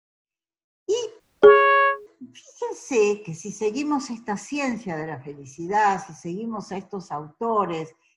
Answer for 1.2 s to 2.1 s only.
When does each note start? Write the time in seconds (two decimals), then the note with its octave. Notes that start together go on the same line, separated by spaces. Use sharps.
1.43 G#4 C#5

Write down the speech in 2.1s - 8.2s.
fíjense que si seguimos esta ciencia de la felicidad, si seguimos a estos autores,